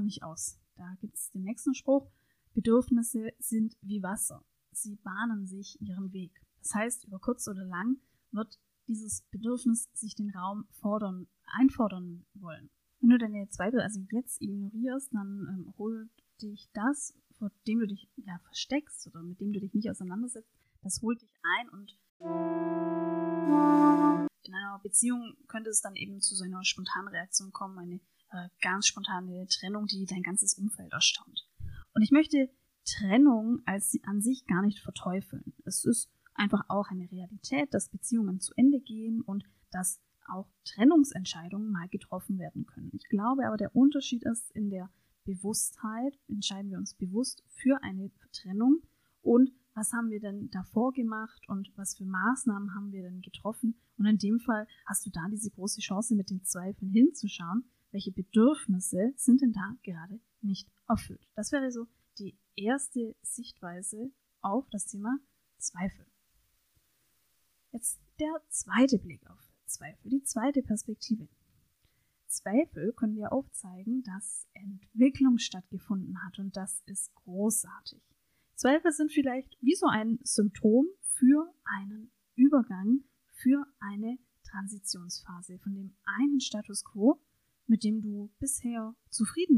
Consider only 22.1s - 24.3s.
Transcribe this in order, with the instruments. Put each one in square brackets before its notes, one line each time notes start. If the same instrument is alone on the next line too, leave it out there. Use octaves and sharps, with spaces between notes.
[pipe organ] F3 E4
[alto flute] D4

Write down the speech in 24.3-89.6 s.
in einer Beziehung könnte es dann eben zu so einer spontanen Reaktion kommen, eine äh, ganz spontane Trennung, die dein ganzes Umfeld erstaunt. Und ich möchte Trennung als an sich gar nicht verteufeln. Es ist einfach auch eine Realität, dass Beziehungen zu Ende gehen und dass auch Trennungsentscheidungen mal getroffen werden können. Ich glaube aber, der Unterschied ist in der Bewusstheit, entscheiden wir uns bewusst für eine Trennung und was haben wir denn davor gemacht und was für Maßnahmen haben wir denn getroffen. Und in dem Fall hast du da diese große Chance, mit den Zweifeln hinzuschauen, welche Bedürfnisse sind denn da gerade nicht erfüllt. Das wäre so die erste Sichtweise auf das Thema Zweifel. Jetzt der zweite Blick auf Zweifel, die zweite Perspektive. Zweifel können dir aufzeigen, dass Entwicklung stattgefunden hat und das ist großartig. Zweifel sind vielleicht wie so ein Symptom für einen Übergang, für eine Transitionsphase von dem einen Status quo, mit dem du bisher zufrieden